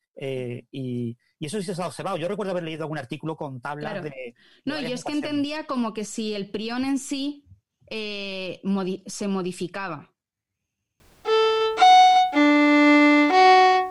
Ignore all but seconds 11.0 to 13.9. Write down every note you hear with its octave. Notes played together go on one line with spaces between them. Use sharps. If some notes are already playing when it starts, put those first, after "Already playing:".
A4
F#5
D4
F#4